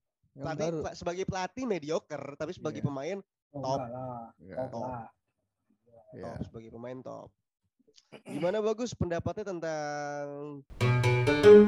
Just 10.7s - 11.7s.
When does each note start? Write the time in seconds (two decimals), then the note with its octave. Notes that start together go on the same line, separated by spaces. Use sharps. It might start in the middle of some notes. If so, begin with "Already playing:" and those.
10.81 B2
11.04 B2
11.27 D3
11.43 G#3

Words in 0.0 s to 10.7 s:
Yang pelatih baru. sebagai pelatih mediocre tapi sebagai Iya. pemain Oh, Top. enggak lah. Ya, Top Top. ya. top sebagai pemain top. Gimana bagus pendapatnya tentang